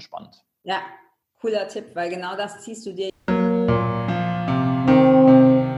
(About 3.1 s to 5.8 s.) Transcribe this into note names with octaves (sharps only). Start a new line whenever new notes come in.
F#3 A#3
A#2
F3
C3
D#3 C4
C3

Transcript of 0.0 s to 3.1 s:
spannend. Ja, cooler Tipp, weil genau das ziehst du dir